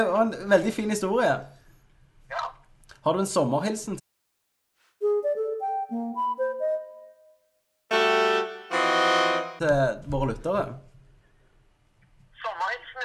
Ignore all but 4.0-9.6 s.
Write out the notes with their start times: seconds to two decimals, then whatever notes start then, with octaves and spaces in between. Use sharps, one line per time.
5.02 G#4
5.23 D5
5.36 A4
5.61 G5
5.91 A#3
6.15 B5
6.38 C5
6.60 D#5
7.92 G3 A3 F#4 G4 A4
8.72 E3 F3 C4 F#4 D#5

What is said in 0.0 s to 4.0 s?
det var en veldig fin historie. Ja. Har du en sommerhilsen